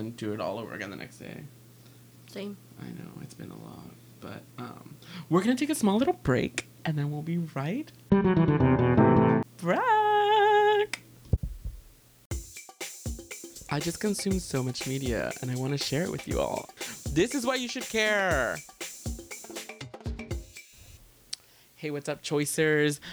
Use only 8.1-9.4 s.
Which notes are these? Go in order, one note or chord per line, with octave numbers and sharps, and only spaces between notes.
G3
F#3
E3
D3
E2 C3
B2
A2 C3 E3
A2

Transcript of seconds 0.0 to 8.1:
then do it all over again the next day. Same. I know it's been a lot, but um, we're gonna take a small little break, and then we'll be right